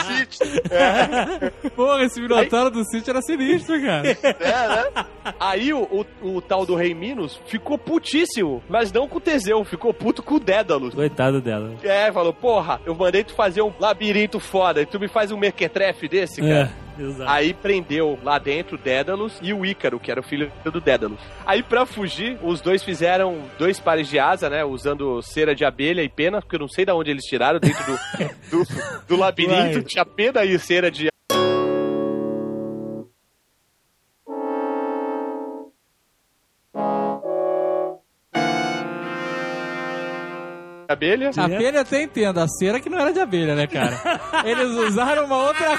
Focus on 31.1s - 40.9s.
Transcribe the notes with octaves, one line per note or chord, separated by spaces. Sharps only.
D2 A2 C#5
C4 C#4 D#4 A4
C#3 E3 G#3
E3 F#4 C#5 D5
D3 E3 F3 A#3 F#5
D#3 C4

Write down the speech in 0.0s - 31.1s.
sítio. Porra, esse Minotauro do sítio era sinistro, cara. É, né? Aí o, o, o tal do Rei Minos ficou putíssimo, mas não com o Teseu, ficou puto com o Dédalo. Coitado dela. É, falou, porra, eu mandei tu fazer um labirinto foda e tu me faz um mequetrefe desse, cara. É, exato. Aí prendeu lá dentro Dédalus e o Ícaro, que era o filho do Dédalus. Aí pra fugir, os dois fizeram dois pares de asa, né? Usando cera de abelha e pena, porque eu não sei de onde eles tiraram dentro do, do, do labirinto. Vai. Tinha pena e cera de